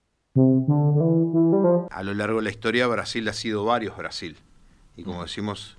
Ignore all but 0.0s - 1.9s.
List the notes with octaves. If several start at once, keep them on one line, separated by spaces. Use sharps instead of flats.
C3
D3
D3
E3
E3
G3
F3